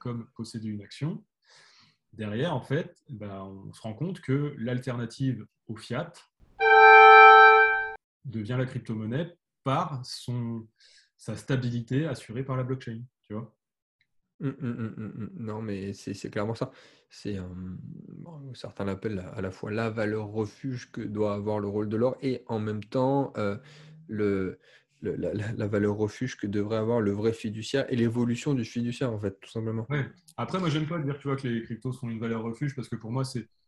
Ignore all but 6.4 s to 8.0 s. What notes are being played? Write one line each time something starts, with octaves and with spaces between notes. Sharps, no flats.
A4 G5